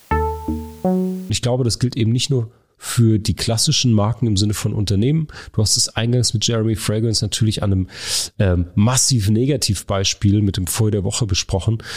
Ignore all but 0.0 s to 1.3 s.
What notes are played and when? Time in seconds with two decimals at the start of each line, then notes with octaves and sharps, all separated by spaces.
0.11 D#2 A4
0.48 D#2
0.84 F#3